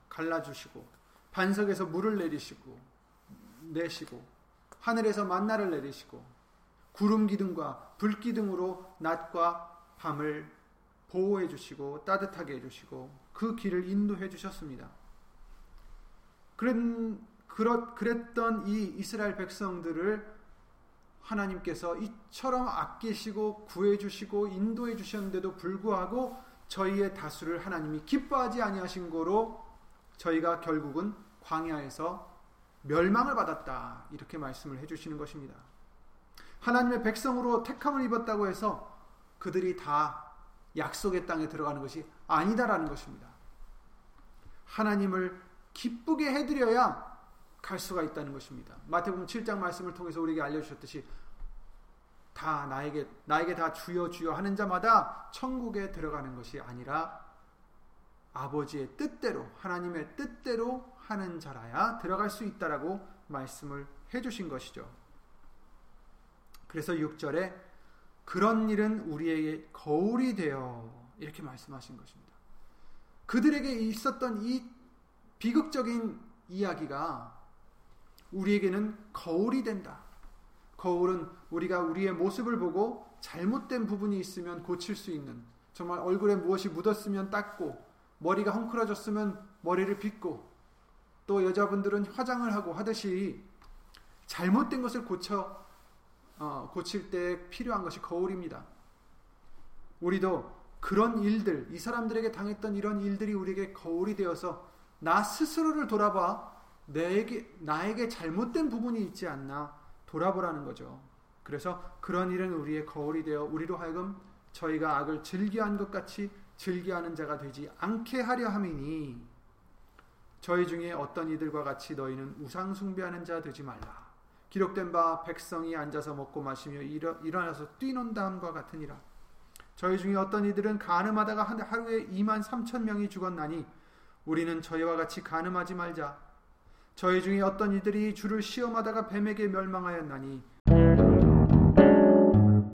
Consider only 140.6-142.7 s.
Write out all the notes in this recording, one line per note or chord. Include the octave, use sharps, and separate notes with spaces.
C2 E3
G1 F#2 A2
A1 D#2
G1 D#2
F#3 G#3 C#4 D4
G#2